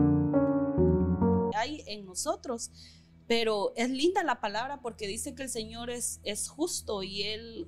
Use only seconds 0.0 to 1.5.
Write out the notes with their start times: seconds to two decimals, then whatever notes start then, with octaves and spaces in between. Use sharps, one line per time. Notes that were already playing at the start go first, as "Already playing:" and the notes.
Already playing: F2 D3 A#3
0.34 C#4
0.78 E2 F#3
1.00 F2
1.21 F#2 A#3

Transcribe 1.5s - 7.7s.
hay en nosotros. Pero es linda la palabra porque dice que el Señor es, es justo y Él